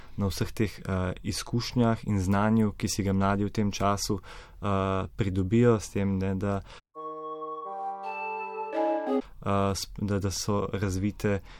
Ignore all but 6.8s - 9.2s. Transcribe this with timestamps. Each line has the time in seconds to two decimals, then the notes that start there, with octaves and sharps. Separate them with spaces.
6.96 D#3 C#6
7.65 G3 G5
8.04 A4 A5
8.73 D4 E4 C#5 D#5 G#5
9.07 C4 G#4 C#5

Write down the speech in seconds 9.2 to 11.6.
uh, da, da so razvite